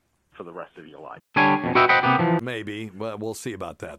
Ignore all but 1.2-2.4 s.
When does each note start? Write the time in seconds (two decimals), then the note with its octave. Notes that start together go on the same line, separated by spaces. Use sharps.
1.36 D3 G3 D4 C#5 G#5
1.64 F2 B2
1.75 F#4 B4 D#5 E5 G5
1.89 C5 D#5 F#5 G5 B5
2.03 C3 A#3 B3 G4
2.19 E3 F3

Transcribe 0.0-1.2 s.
for the rest of your life.